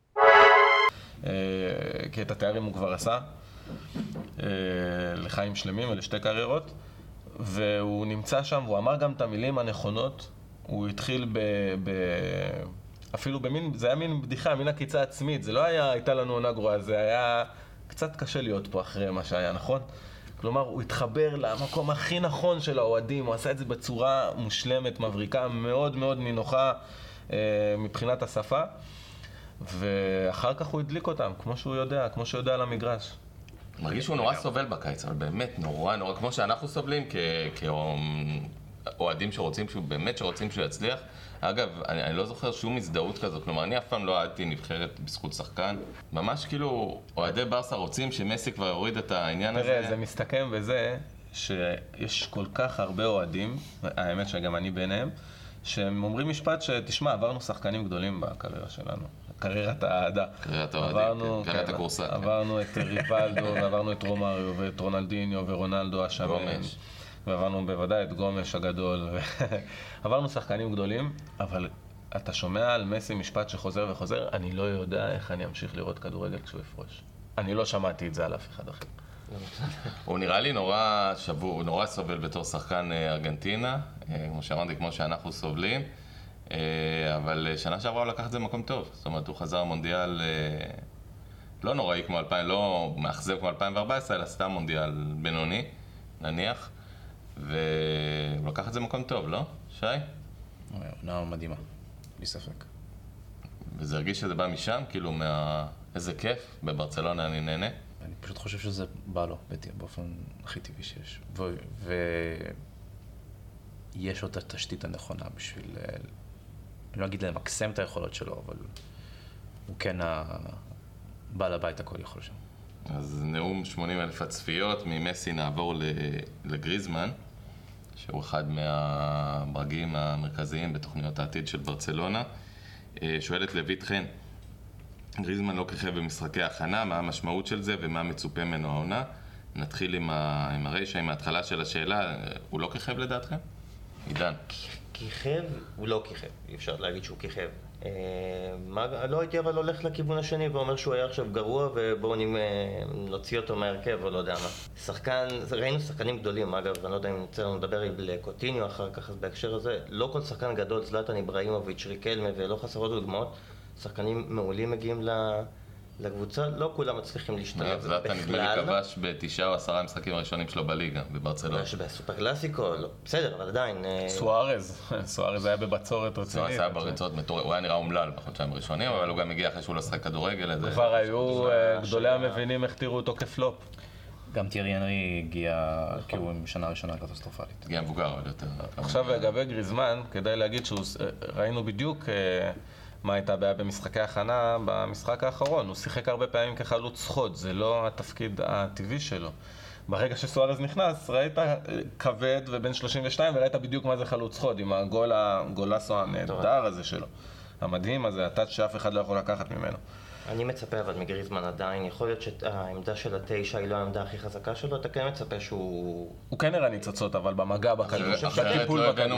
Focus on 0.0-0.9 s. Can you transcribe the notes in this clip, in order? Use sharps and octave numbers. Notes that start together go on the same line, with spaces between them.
G#4 A4 C#5 E5 F#5 B5
C6